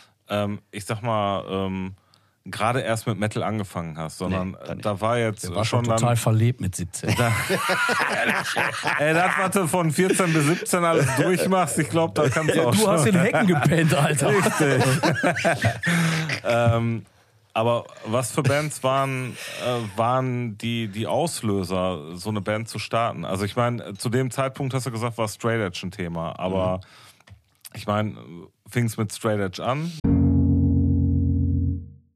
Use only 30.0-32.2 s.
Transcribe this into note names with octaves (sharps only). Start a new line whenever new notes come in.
C2 F2 C#3 A#3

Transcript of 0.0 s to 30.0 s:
ähm, ich sag mal, ähm, gerade erst mit Metal angefangen hast, sondern Nee, da da war jetzt Der war schon total dann, verlebt mit 17. ey, das, was du von 14 bis 17 alles durchmachst, ich glaube, da kannst du auch Du schon. hast in Hecken gepennt, Alter. Richtig. ähm, aber was für Bands waren, äh, waren die, die Auslöser, so eine Band zu starten? Also ich meine, zu dem Zeitpunkt hast du gesagt, war Straight Edge ein Thema, aber ich meine, fing es mit Straight Edge an?